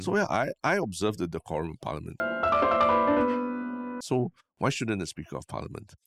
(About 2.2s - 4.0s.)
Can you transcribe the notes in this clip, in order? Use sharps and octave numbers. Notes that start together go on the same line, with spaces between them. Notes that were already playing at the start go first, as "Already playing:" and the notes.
Already playing: C5 E5 F6
E5 E6
D5 D6
C5 C6
E5 E6
D5 D6
B4 B5
D4 D5
B3 B4